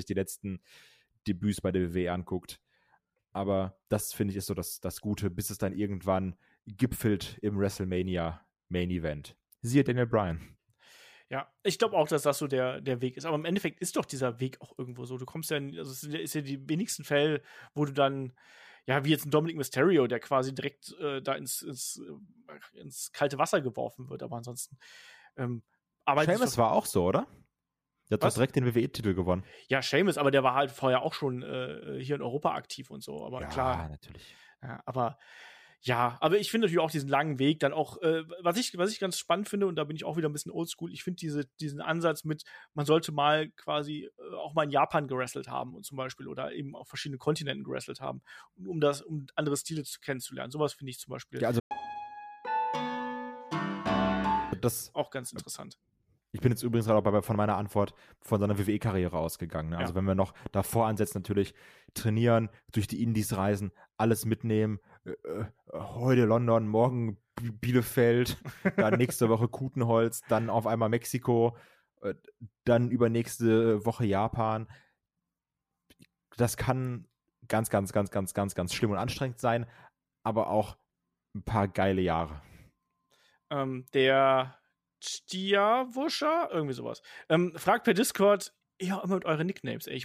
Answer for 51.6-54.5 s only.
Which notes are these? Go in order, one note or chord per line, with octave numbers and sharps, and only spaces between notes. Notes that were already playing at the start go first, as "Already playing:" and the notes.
G#5
B4 A5
B3 C#5
G2 E3 G3
C2 G#2 D4 F#4
G#3 A5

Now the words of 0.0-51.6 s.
die letzten Debüts bei der WWE anguckt. Aber das finde ich ist so das, das Gute, bis es dann irgendwann gipfelt im WrestleMania Main Event. Siehe Daniel Bryan. Ja, ich glaube auch, dass das so der, der Weg ist. Aber im Endeffekt ist doch dieser Weg auch irgendwo so. Du kommst ja, also es ist ja die wenigsten Fälle, wo du dann, ja, wie jetzt ein Dominic Mysterio, der quasi direkt äh, da ins, ins, ins kalte Wasser geworfen wird. Aber ansonsten, ähm, aber Seamus war auch so, oder? Der hat Was? direkt den WWE-Titel gewonnen. Ja, Seamus, aber der war halt vorher auch schon äh, hier in Europa aktiv und so. Aber ja, klar. natürlich. Ja, aber ja, aber ich finde natürlich auch diesen langen Weg dann auch, äh, was ich, was ich ganz spannend finde, und da bin ich auch wieder ein bisschen oldschool, ich finde diese, diesen Ansatz mit, man sollte mal quasi äh, auch mal in Japan gerestelt haben und zum Beispiel oder eben auf verschiedenen Kontinenten gerestelt haben, um das, um andere Stile zu kennenzulernen. Sowas finde ich zum Beispiel ja, also